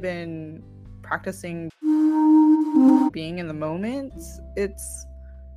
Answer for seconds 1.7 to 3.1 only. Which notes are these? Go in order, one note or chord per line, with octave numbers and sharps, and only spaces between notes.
D#4
D#4
C4
D#4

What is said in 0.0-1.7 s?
been practicing